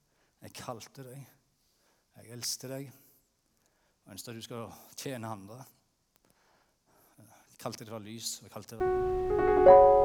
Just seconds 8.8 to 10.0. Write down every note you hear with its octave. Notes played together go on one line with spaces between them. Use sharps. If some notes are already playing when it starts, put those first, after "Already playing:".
Already playing: F#4
G#4
F#4
G#4
F#4
G#4 C#5 F#5 B5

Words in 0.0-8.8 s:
jeg kalte deg, jeg elsket deg. Jeg ønsket at du skal tjene andre. Jeg kalte det for lys, og jeg kalte det